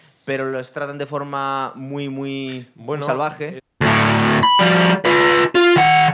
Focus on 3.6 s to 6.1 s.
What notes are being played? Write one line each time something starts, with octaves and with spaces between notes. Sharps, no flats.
D2 A2
B5
F3 G3
F4 B4
F4
D#3 F#5